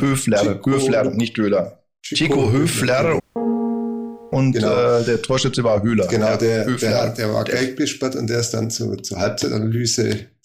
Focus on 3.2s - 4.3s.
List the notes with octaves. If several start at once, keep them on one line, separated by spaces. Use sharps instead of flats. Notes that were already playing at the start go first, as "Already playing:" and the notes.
A#3 G#4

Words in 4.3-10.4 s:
und genau. äh, der Torschütze war Höhler. Genau, der, der, der, war gelb gesperrt und der ist dann zu, zur Halbzeitanalyse